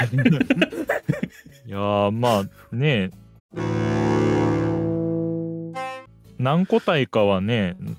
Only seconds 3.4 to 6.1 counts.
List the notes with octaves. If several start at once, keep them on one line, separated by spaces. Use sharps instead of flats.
D2 A2 E3
C4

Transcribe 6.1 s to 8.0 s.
何個体かはね